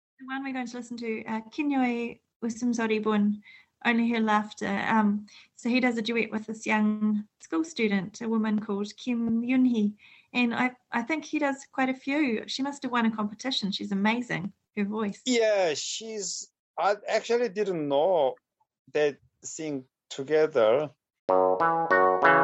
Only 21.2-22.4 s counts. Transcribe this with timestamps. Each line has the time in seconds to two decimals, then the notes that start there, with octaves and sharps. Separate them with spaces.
21.29 F#2
21.60 E3
21.91 F#2 F#4
22.22 C#3 E3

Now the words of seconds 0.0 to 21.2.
The one we're going to listen to, uh, Kinyoe Usumsoribun, Only Her Laughter. Um, so he does a duet with this young school student, a woman called Kim Yunhee. And I, I think he does quite a few. She must have won a competition. She's amazing, her voice. Yeah, she's. I actually didn't know they sing together,